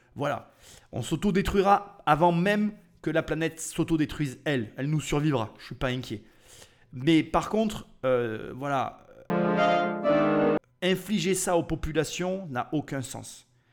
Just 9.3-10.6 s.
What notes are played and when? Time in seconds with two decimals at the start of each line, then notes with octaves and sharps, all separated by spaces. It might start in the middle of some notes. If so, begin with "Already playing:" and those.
Already playing: D3 F3 G#3
9.57 D#5 F5
10.04 D#3 G#3 B3 D4 D5 E5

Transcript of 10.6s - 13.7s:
infliger ça aux populations n'a aucun sens.